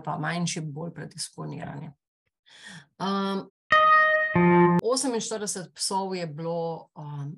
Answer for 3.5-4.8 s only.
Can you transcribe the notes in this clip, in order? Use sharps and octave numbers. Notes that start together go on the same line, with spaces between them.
D#5
F3